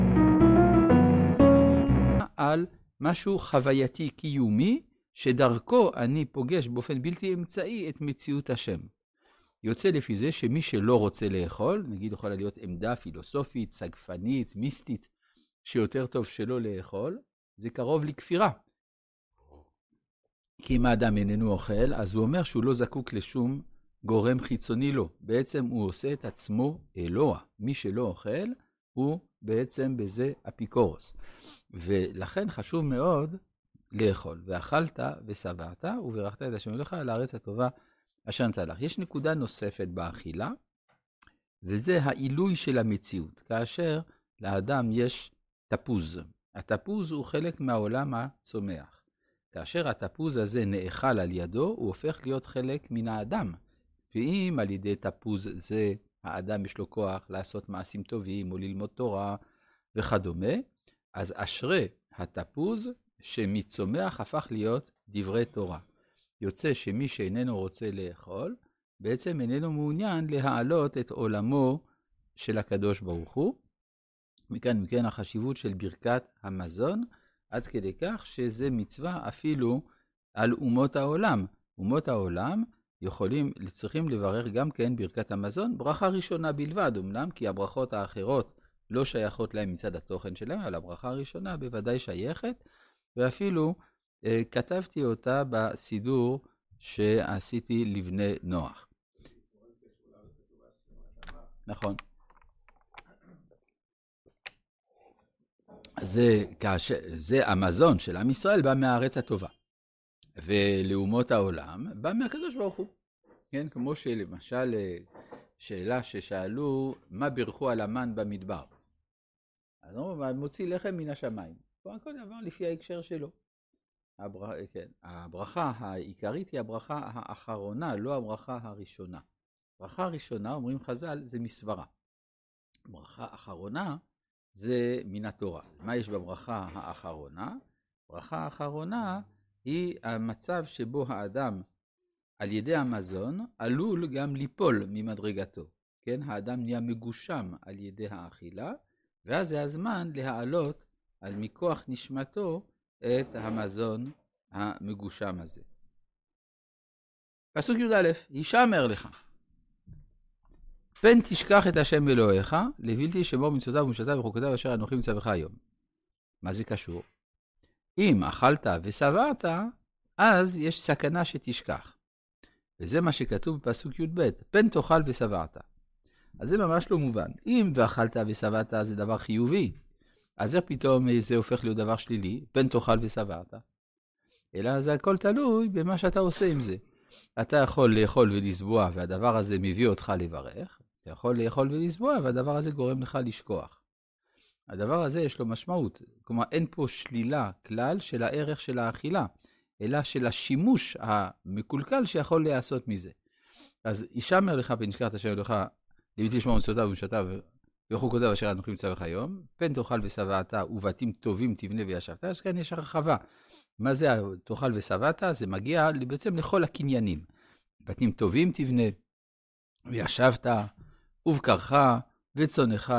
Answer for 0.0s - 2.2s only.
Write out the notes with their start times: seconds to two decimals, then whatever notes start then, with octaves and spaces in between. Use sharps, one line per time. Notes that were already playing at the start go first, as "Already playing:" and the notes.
Already playing: C2 A#2 F#3
0.16 D#4
0.40 C2 B2 G3 A#3 E4
0.56 F4
0.74 E4
0.90 F#2 D3 F3 B3
1.39 E2 B2 F#3 A3 C#4
1.88 C2 B2 G3